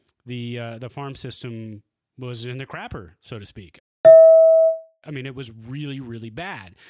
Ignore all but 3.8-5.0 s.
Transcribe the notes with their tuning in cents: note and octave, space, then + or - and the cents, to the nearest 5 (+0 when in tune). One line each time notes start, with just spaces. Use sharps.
E5 -30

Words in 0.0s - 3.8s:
the uh, the farm system was in the crapper, so to speak.